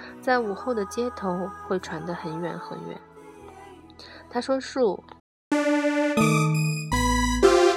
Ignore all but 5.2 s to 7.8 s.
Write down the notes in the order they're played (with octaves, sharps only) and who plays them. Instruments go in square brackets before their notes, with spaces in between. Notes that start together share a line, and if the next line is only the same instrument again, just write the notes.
[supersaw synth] D4
[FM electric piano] D#3 A3 [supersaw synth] D6 D#6
[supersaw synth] D#7
[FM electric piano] A1 B3 G#6 [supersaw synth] B5 B6
[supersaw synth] F4 G4 [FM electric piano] C5 E6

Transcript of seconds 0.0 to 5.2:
在午后的街头会传得很远很远。他说：“树，